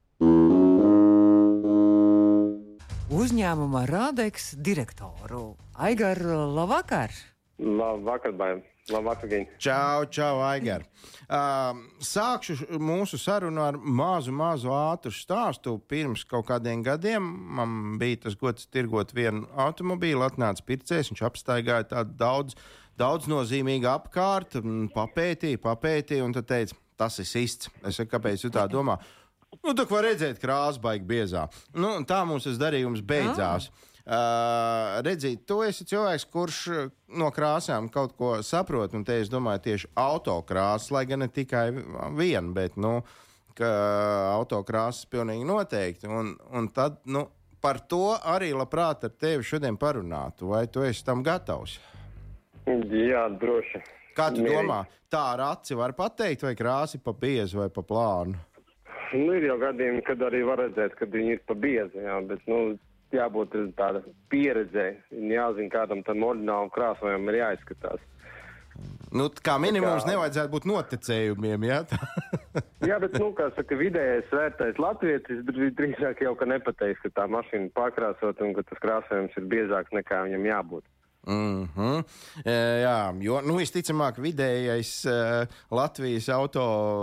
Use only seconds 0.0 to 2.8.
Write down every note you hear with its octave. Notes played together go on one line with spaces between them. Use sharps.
E2
F#2
G#2
G#2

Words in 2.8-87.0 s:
uzņēmuma Rādeks direktoru. Aigar, labvakar! Labvakar, Bājam! Labvakar, Gini! Čau, čau, Aigar! Uh, sākšu mūsu sarunu ar mazu, mazu ātru stāstu. Pirms kaut kādiem gadiem man bija tas gods tirgot vienu automobīlu, atnāca pircējs, viņš apstaigāja tādu daudz daudznozīmīgi apkārt, papētīja, papētīja, un tad teica, tas ir īsts. Es saku, kāpēc jūs tā domā? Nu, tā var redzēt, krāsa baigi biezā. Nu, tā mums tas darījums beidzās. Ah. Uh, redzīt, tu esi cilvēks, kurš no krāsām kaut ko saprot, un te es domāju tieši autokrāsas, lai gan ne tikai viena, bet, nu, ka autokrāsas pilnīgi noteikti. Un, un tad, nu, par to arī labprāt ar tevi šodien parunātu, vai tu esi tam gatavs? Jā, droši. Kā tu Mierīgi. domā, tā ar aci var pateikt, vai krāsa ir pa biezu vai pa plānu? Nu, ir jau gadījumi, kad arī var redzēt, ka viņi ir pa biezu, jā, bet, nu, jābūt tāda pieredzē, jāzina, kādam tam ordinālam krāsojumam ir jāizskatās. Nu, kā minimums, kā... nevajadzētu būt noticējumiem. Jā, jā bet, nu, kā saka, vidējais vērtais latvietis drīzāk jau ka nepateiks, ka tā mašīna pārkrāsot un ka tas krāsojums ir biezāks nekā viņam jābūt. Mm -hmm. Jā, jo nu, visticamāk, vidējais uh, Latvijas auto